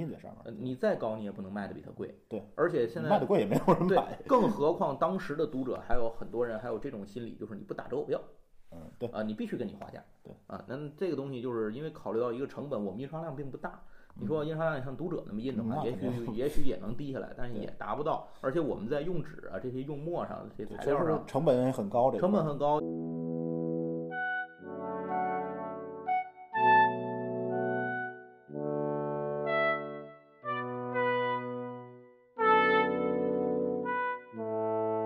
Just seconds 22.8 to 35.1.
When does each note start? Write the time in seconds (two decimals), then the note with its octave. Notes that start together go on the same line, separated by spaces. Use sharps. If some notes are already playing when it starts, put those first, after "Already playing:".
Already playing: E2 E3 B3
24.11 F#5
24.60 F#2 D3 F#3 A3
25.09 F#5
26.06 F#5
26.55 B2 F#3 A3 A5
27.53 F#5
28.50 D2 D3 A3
29.47 E5
30.45 B2 B3 D5
30.93 B4
32.40 F#2 D3 B3 A4
33.86 B4
34.34 A2 A3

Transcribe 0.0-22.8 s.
印在上面，呃，你再高你也不能卖的比它贵。对，而且现在卖的贵也没有人对买，，更何况当时的读者还有很多人还有这种心理，就是你不打折我不要。嗯，对，啊，你必须跟你划价。对啊，那这个东西就是因为考虑到一个成本，我们印刷量并不大，你说印刷量像读者那么印的话，也许 也许也能低下来，但是也达不到。而且我们在用纸啊这些用墨上这些材料上成本很高，这成本很高。